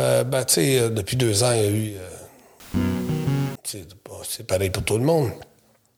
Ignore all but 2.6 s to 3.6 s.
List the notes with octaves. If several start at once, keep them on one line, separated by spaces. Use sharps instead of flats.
F#2 B2 F#3 B3
D#3
C#3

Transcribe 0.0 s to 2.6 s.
ben tu sais, depuis deux ans, il y a eu.